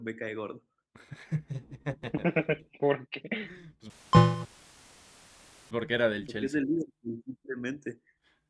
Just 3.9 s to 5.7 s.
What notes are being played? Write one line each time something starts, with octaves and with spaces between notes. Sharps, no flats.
A#2 E3 C6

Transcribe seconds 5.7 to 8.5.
porque era del Porque es Chelsea. el Liverpool, simplemente.